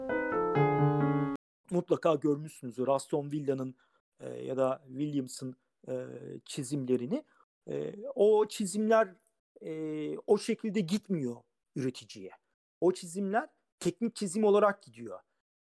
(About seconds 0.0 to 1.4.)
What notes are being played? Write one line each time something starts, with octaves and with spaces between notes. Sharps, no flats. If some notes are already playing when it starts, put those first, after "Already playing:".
Already playing: C4
D#4 B4
F3 A4
D3 G#4
D3
C#4